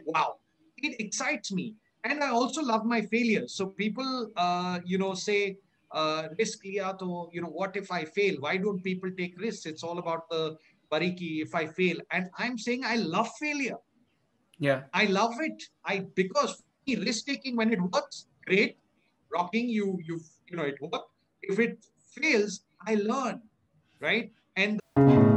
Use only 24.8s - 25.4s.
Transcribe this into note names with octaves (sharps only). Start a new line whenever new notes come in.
C#3
B2
A2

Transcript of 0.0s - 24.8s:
wow. It excites me. And i also love my failures. So people uh, you know say uh, risk liya to you know what if i fail why don't people take risks it's all about the bariki if i fail and i'm saying i love failure Yeah. I love it. I because risk taking when it works, great. Rocking you, you you know it worked. If it fails, I learn, right? And